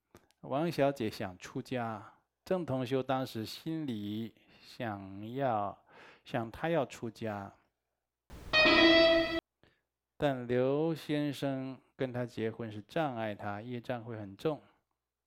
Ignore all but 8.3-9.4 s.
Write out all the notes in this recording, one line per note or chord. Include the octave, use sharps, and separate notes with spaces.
D#5
E4
E5